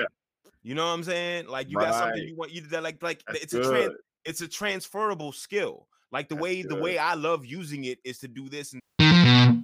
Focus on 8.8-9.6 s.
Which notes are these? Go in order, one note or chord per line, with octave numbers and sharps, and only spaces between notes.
D#3
F3
B2